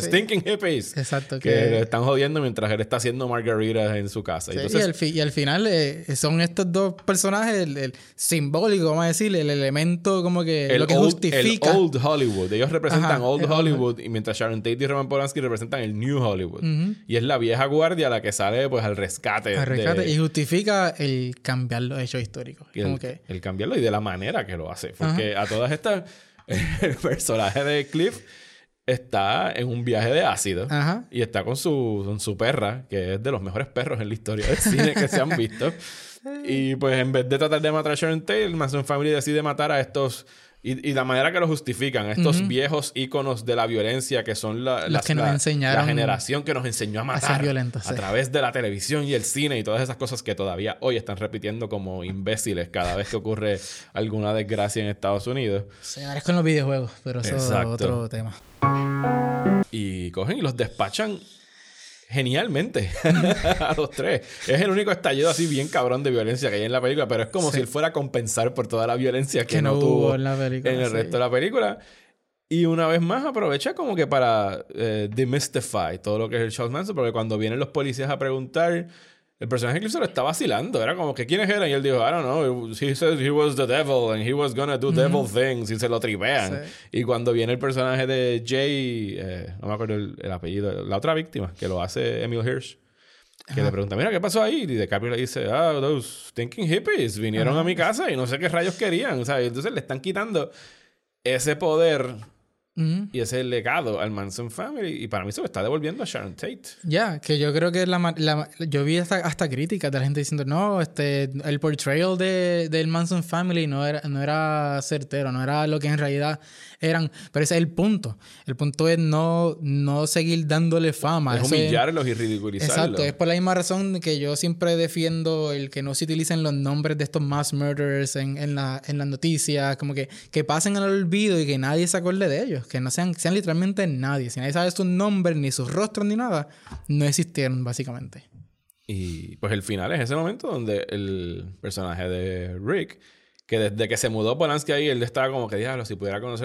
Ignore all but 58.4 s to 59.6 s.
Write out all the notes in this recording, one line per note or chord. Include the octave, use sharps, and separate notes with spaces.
C#3 C#6
B3
G3